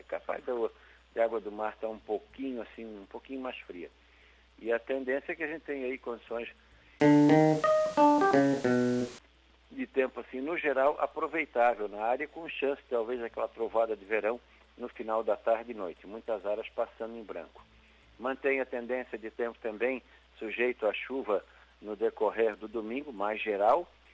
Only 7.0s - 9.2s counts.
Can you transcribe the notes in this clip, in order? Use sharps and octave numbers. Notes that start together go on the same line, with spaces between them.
D3
D#3
D#5
D4
G4
C#3
B2